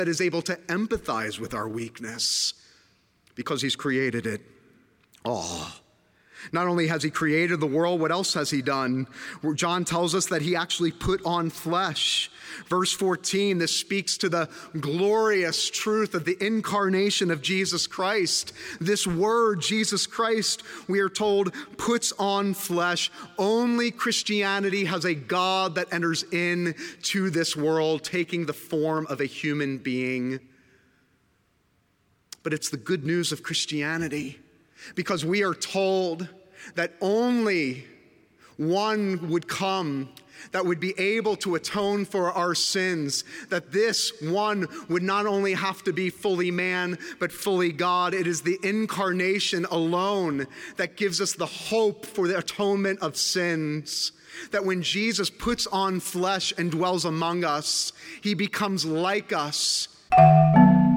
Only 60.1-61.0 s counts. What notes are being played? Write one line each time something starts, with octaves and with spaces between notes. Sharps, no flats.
F#5
D#3 E5
F#3 B3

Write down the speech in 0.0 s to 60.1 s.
that is able to empathize with our weakness because he's created it all. Not only has he created the world, what else has he done? John tells us that he actually put on flesh. Verse 14, this speaks to the glorious truth of the incarnation of Jesus Christ. This word, Jesus Christ, we are told, puts on flesh. Only Christianity has a God that enters in to this world, taking the form of a human being. But it's the good news of Christianity because we are told that only one would come that would be able to atone for our sins, that this one would not only have to be fully man, but fully God. It is the incarnation alone that gives us the hope for the atonement of sins. That when Jesus puts on flesh and dwells among us, he becomes like us,